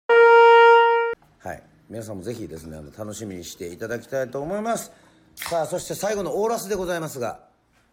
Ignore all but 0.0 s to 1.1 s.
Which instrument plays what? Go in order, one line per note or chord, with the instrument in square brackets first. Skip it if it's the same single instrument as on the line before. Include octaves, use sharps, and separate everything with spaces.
[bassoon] A#4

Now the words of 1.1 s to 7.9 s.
はい。皆さんもぜひですねあの楽しみにしていただきたいと思います。さあそして最後のオーラスでございますが